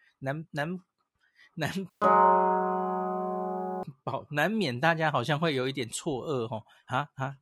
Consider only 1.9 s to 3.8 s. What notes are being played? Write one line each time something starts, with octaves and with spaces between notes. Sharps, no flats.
F#3 G#3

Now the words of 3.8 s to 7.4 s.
保难免，大家好像会有一点错愕哦，啊啊！